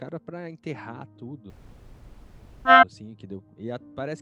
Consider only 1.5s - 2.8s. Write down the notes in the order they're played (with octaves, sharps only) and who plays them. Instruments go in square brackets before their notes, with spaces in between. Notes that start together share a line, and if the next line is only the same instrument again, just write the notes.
[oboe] C4 [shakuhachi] F5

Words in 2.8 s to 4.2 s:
assim, que deu. E a- parece